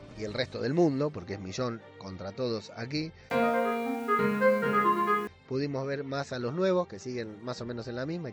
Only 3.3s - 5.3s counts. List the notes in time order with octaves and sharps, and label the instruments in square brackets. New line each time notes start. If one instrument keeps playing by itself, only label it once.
[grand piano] A#3 [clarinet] C5
[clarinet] D#5
C5
G#4
C4
G#4
[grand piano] G#3 [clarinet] A#4
[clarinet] C5
[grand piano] G#3 [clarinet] A#4
[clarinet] G#4
F4
F4
G#4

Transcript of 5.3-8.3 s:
Pudimos ver más a los nuevos, que siguen más o menos en la misma, y